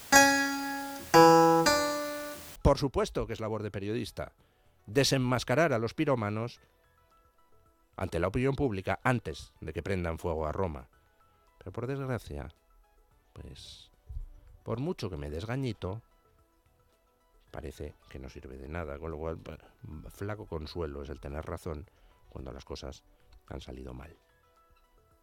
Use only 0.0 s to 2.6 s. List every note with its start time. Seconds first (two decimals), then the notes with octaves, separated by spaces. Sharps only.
0.13 C#4 G#5
1.14 E3
1.66 D4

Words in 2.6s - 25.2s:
Por supuesto que es labor de periodista. Desenmascarar a los pirómanos ante la opinión pública antes de que prendan fuego a Roma. Pero por desgracia, pues, por mucho que me desgañito, parece que no sirve de nada. Con lo cual, flaco consuelo es el tener razón cuando las cosas han salido mal.